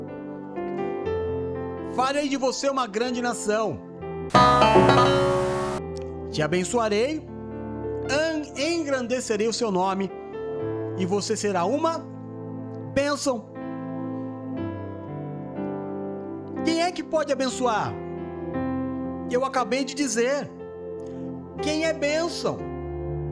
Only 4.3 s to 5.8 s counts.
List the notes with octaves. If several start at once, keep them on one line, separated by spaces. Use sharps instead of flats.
C#2 B3
A3
B2 F#3 C#4
C#4
B3
C#4